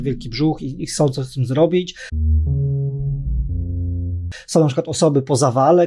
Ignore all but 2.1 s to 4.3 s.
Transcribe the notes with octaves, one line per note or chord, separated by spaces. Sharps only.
D#2
C#3
E1
A#1
F2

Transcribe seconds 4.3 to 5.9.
Są na przykład osoby po zawale,